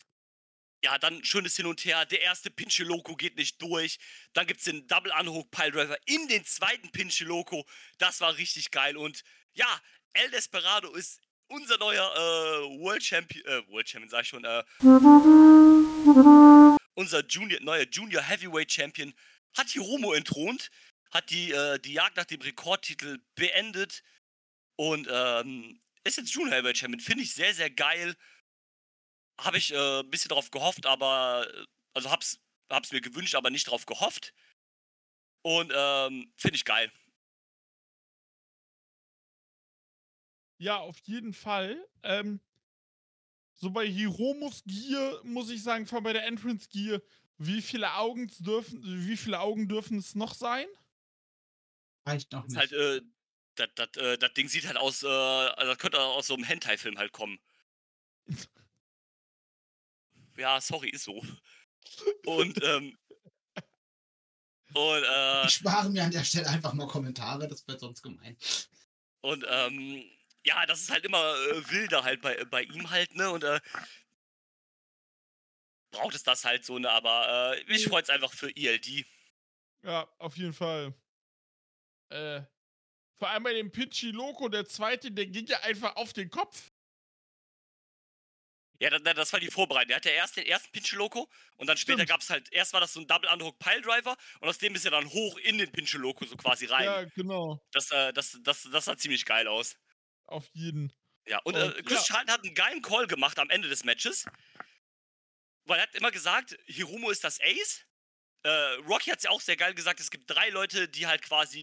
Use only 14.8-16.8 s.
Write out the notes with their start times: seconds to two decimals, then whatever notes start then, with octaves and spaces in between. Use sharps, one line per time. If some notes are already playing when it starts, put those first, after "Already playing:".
14.83 C4
15.03 D4
15.24 D#4
16.05 D4
16.14 C4
16.24 D4